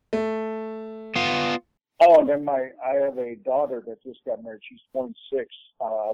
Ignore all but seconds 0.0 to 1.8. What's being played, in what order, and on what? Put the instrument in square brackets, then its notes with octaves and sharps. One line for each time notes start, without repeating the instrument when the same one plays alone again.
[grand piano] A3
[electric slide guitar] B3 F4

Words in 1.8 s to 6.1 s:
oh, and then my I have a daughter that just got married. She's 26. Uh,